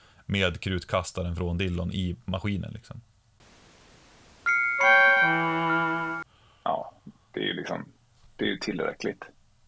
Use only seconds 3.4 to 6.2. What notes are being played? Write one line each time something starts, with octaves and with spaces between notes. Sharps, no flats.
F6 C7 C#7
C#5 G5 B5 C7 C#7
E3
F6